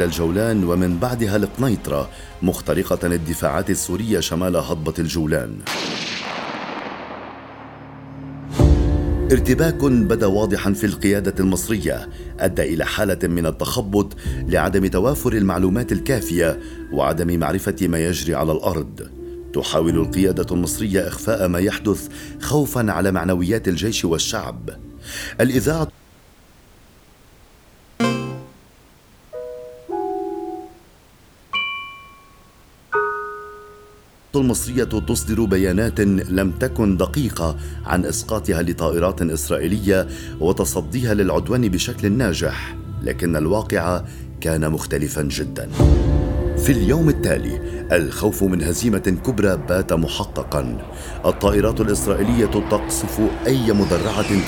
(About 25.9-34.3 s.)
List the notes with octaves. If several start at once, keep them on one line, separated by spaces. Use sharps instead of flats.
C2 G3 A#3 C4 C5
B4 D#5
E4 F4 G4 F#5 G#5
C#6 D7 F#7
G#4 A#5 D#6 F#6